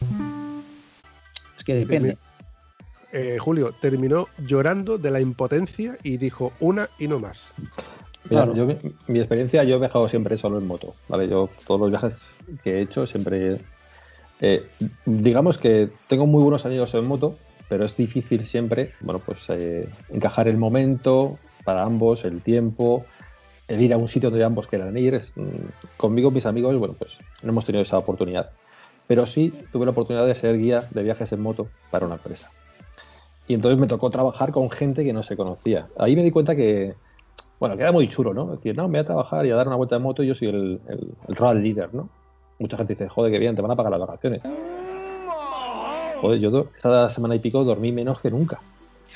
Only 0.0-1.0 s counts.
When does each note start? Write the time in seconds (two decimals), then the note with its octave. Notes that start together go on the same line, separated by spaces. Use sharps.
0.01 B2
0.10 G#3
0.19 D4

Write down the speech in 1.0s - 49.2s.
es que depende Eh, Julio terminó llorando de la impotencia y dijo una y no más. Mira, Claro. yo, mi, mi experiencia, yo he viajado siempre solo en moto, ¿vale? Yo todos los viajes que he hecho siempre... eh, digamos que tengo muy buenos amigos en moto, pero es difícil siempre, bueno, pues eh, encajar el momento para ambos, el tiempo, el ir a un sitio donde ambos quieran ir. Mm, Conmigo, mis amigos, bueno, pues no hemos tenido esa oportunidad. Pero sí tuve la oportunidad de ser guía de viajes en moto para una empresa. Y entonces me tocó trabajar con gente que no se conocía. Ahí me di cuenta que, bueno, que era muy chulo, ¿no? Decir, no, me voy a trabajar y a dar una vuelta de moto y yo soy el, el, el road leader, ¿no? Mucha gente dice, joder, qué bien, te van a pagar las vacaciones. Joder, yo esa semana y pico dormí menos que nunca.